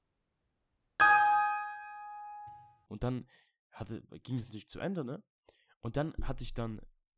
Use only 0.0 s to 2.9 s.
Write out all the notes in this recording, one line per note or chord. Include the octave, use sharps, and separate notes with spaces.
G#5 D#6 G6 G#6